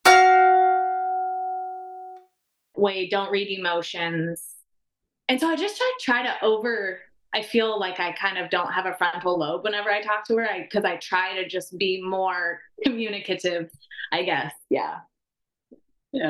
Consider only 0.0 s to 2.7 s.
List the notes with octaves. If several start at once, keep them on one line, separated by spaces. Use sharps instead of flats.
F#4 F5 F6